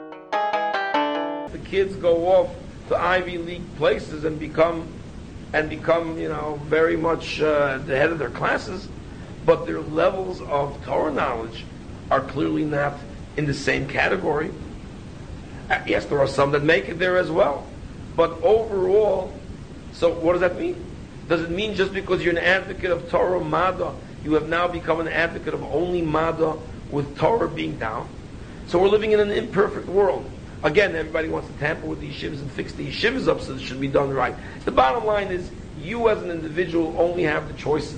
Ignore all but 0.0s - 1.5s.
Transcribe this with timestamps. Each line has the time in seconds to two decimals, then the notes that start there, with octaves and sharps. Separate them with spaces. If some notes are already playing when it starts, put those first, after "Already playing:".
Already playing: D#3 F#4
0.12 F#3
0.32 G#3 A3 G#4
0.53 E3 G#3 G#4
0.74 E3 G3 G4
0.94 D3 A3 D4
1.15 E3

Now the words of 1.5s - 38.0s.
the kids go off to Ivy League places and become and become, you know, very much uh, the head of their classes, but their levels of Torah knowledge are clearly not in the same category. Uh, yes, there are some that make it there as well, but overall, so what does that mean? Does it mean just because you're an advocate of Torah Mada, you have now become an advocate of only Mada with Torah being down? So we're living in an imperfect world. Again, everybody wants to tamper with the yeshivas and fix the yeshivas up so it should be done right. The bottom line is, you as an individual only have the choices